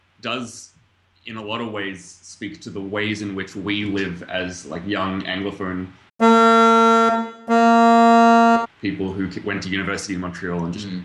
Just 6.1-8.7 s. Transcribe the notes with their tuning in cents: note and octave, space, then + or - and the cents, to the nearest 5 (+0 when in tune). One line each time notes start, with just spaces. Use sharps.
A#3 -40
A#3 -15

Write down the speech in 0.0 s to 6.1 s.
does, in a lot of ways, speak to the ways in which we live as like young Anglophone